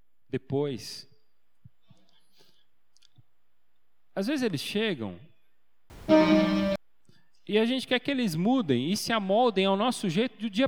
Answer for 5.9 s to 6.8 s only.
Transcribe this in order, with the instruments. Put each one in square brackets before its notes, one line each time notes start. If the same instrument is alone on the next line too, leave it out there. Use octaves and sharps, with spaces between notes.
[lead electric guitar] G3 [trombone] D#4
[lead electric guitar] F3
G3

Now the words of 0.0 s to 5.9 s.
depois, às vezes eles chegam